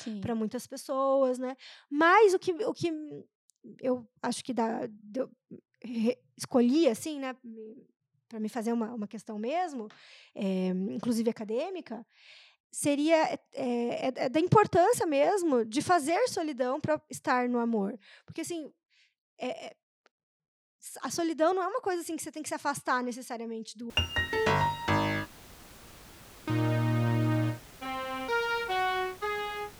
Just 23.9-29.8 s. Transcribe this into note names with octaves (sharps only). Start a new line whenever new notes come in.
F7
A#6
A4
G1
A#5
G#1
A#2 D#4
C4
A#4
F#4
G#4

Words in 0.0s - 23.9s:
para muitas pessoas, né? Mas o que, o que eu acho que dá, deu- re- escolhi, assim, né, para me fazer uma, uma questão mesmo, eh, inclusive acadêmica, seria é, é- é da importância mesmo de fazer solidão para estar no amor. Porque, assim, é- é- a solidão não é uma coisa assim que você tem que se afastar necessariamente do